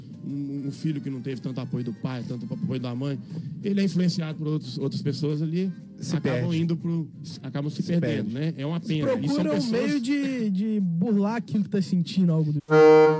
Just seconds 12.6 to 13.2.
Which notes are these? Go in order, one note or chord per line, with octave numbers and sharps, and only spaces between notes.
D#3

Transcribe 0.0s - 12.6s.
um- um filho que não teve tanto apoio do pai, tanto apoio da mãe, ele é influenciado por outros, outras pessoas ali, Se acabam perde. indo pro. acabam se, perdendo, perde. né? É uma pena. E são Procura um pessoas- meio de, de burlar aquilo que tá sentindo, algo do